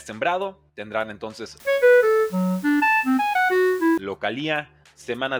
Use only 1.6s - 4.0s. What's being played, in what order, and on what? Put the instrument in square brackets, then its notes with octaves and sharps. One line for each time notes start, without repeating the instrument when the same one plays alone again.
[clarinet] C#5
B4
A4
F#3
D4
A5
C4
G#5
F#5
F#4
E4